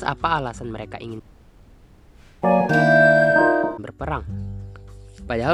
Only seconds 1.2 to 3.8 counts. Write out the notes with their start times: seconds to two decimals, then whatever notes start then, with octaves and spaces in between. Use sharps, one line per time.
2.43 F#3 A#3 D5 G#5
2.69 D#3 A#3 D4 E4 G6
3.36 D#4 F4 A#4